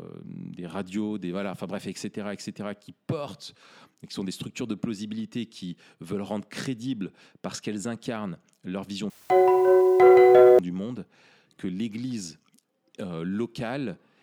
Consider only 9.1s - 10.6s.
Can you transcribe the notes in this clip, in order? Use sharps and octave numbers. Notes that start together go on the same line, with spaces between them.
F#4 C#5 F#5
B5
F#4 C#5
F#4 B4 F#5
F#5
F#4 B4 D#5